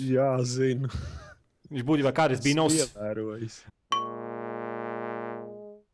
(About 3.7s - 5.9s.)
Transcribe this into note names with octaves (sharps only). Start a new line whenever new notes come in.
A#2 G#3 C#6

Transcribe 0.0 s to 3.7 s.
jā, zinu. Viņš būtībā kādreiz bija no ievērojis.